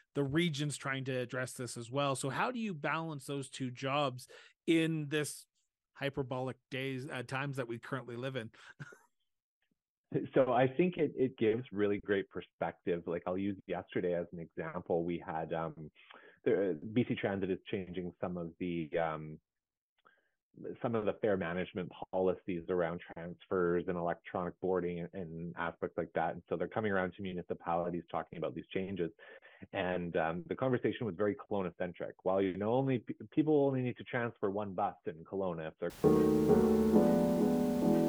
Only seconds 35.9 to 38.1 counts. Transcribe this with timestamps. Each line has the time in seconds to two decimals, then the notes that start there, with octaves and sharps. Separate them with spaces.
36.03 D#2 D#3 F#3 A3
36.48 D#2 D#3 F#3 A3
36.93 F3 G#3 B3 D4
37.37 F3 G#3 B3 D4
37.81 E3 G#3 B3 D4 F#4